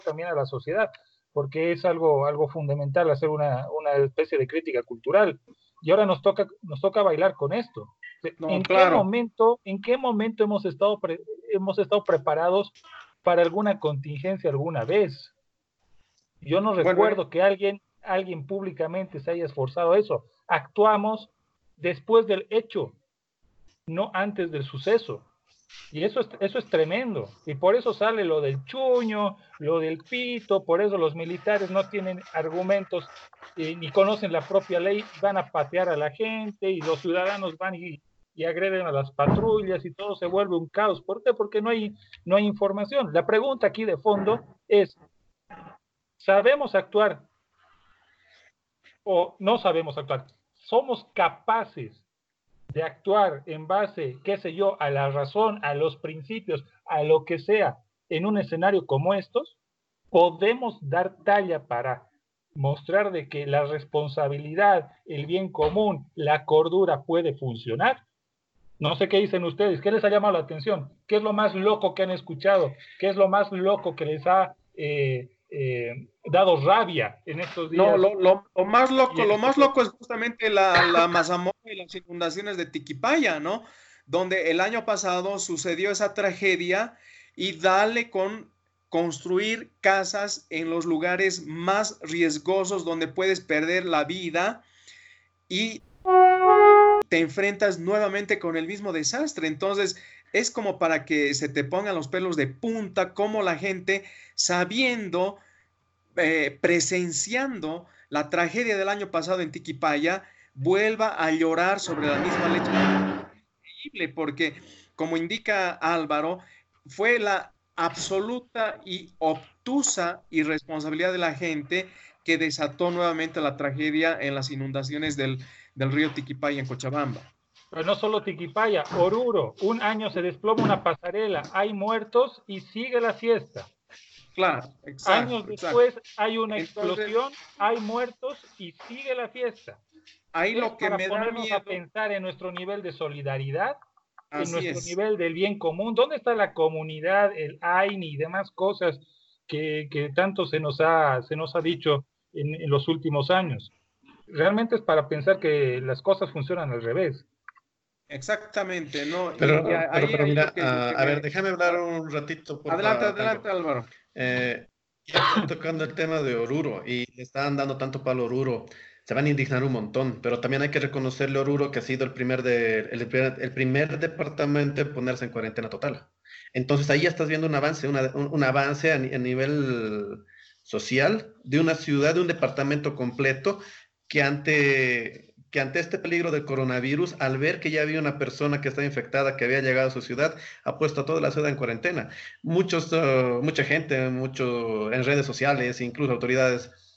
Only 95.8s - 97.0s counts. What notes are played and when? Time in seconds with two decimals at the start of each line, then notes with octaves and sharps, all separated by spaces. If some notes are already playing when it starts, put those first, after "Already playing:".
96.07 F#4
96.46 G#4